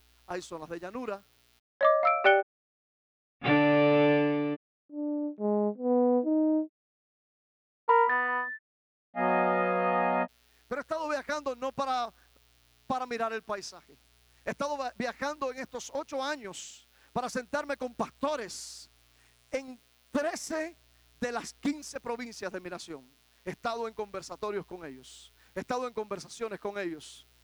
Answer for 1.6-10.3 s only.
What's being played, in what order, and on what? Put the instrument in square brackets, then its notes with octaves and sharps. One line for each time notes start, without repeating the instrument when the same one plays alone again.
[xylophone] C#5 D#5 D6
F5 E6 D7
G4 D5 G5 F#6 C#7 G7
[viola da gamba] D3 D4 A4
[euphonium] D4
G#3
B3
D#4
[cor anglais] A#4 [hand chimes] B5
[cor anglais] B3 [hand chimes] A6
[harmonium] F#3 B3 D#5 F5 G#5